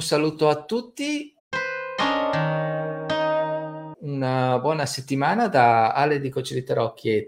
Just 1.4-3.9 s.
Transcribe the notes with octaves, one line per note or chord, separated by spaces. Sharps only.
B4 C5
C#4 D4 A#4 D#5 C6
D#3
D#4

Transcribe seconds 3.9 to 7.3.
una buona settimana da Ale di Tarocchi e